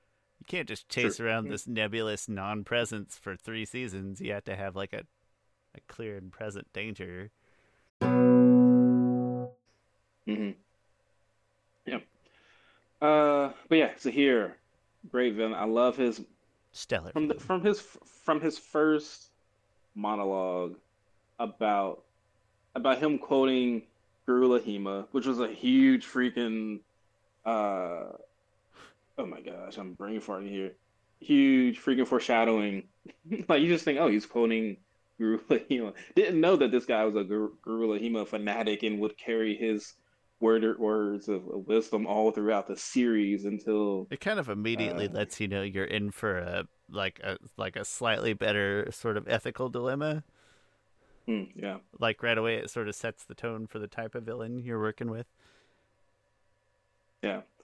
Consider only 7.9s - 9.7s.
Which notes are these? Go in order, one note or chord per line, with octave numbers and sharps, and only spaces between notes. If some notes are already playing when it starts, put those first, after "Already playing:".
B2 F#3 B3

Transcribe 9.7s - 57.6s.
hmm Yeah. Uh, but yeah, Zaheer, great villain. I love his Stellar. from the, from his from his first monologue about about him quoting Guru Laghima, which was a huge freaking uh oh my gosh, I'm brain farting here. Huge freaking foreshadowing. like you just think, oh, he's quoting Guru Laghima. Didn't know that this guy was a Guru, Guru Laghima fanatic and would carry his word words of, of wisdom all throughout the series until It kind of immediately Uh, lets you know you're in for a like a like a slightly better sort of ethical dilemma. Hmm, yeah. Like right away, it sort of sets the tone for the type of villain you're working with. Yeah.